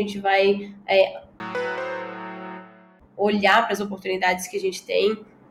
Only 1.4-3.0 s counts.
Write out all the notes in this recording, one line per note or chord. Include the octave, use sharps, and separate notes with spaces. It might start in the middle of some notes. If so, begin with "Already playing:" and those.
Already playing: A2 F#3
B4
C5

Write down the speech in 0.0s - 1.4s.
gente vai é,